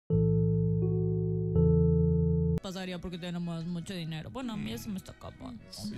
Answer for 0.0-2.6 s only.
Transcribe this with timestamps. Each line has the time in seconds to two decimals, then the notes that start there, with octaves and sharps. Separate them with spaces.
0.10 B1 A2 E3 A4
0.82 F#4
1.55 E2 C#3 E3 A4